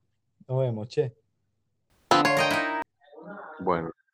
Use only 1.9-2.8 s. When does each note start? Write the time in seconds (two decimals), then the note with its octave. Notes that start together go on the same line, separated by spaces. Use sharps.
2.11 D3 F3 B3 C4
2.25 F4 C#5
2.37 A#4 D#5 G5
2.51 D#4 E4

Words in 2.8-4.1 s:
Bueno,